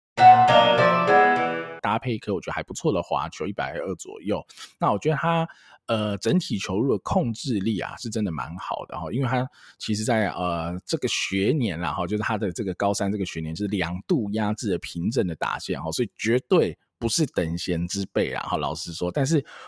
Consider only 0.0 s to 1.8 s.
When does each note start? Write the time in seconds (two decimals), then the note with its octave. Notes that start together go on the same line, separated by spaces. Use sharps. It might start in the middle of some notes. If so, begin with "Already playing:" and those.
0.18 A#2 E5 F#5
0.48 F#3 A#3 D4 D#5 F5
0.78 F3 D5 E5
1.07 G#3 B3 E4
1.36 E3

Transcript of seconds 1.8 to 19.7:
搭配一颗我觉得还不错的滑球，一百二左右。那我觉得他呃整体球路的控制力啊是真的蛮好的哈，因为他其实在呃这个学年啦哈，就是他的这个高三这个学年是两度压制了平镇的打线哈，所以绝对不是等闲之辈啊哈，老实说，但是。